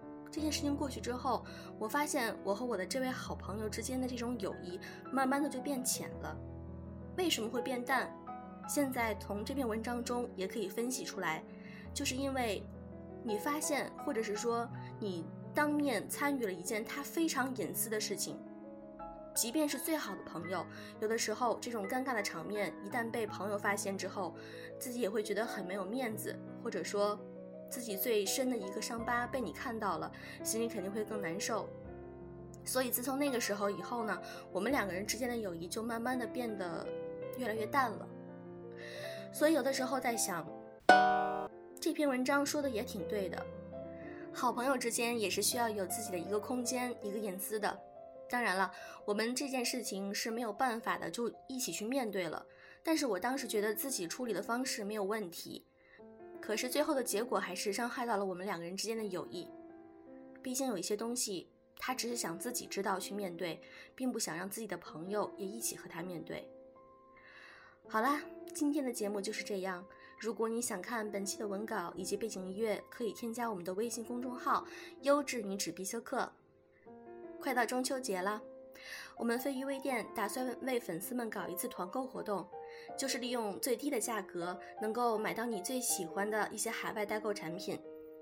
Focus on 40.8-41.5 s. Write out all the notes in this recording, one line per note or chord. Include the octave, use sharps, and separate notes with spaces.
D#3 G3 F#5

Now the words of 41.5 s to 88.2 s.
这篇文章说的也挺对的，好朋友之间也是需要有自己的一个空间、一个隐私的。当然了，我们这件事情是没有办法的，就一起去面对了。但是我当时觉得自己处理的方式没有问题，可是最后的结果还是伤害到了我们两个人之间的友谊。毕竟有一些东西，他只是想自己知道去面对，并不想让自己的朋友也一起和他面对。好啦，今天的节目就是这样。如果你想看本期的文稿以及背景音乐，可以添加我们的微信公众号“优质女纸必修课”。快到中秋节了，我们飞鱼微店打算为粉丝们搞一次团购活动，就是利用最低的价格能够买到你最喜欢的一些海外代购产品，